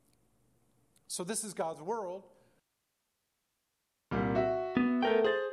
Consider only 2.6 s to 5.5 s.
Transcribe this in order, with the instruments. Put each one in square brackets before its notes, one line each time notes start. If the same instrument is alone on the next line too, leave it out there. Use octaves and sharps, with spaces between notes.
[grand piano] C2 A#2 G3
F#4 E5
[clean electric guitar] B3
[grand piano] A3 G6 [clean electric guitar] B3 A#4 G5
[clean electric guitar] G#4 [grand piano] C5 A6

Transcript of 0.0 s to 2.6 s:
So, this is God's world.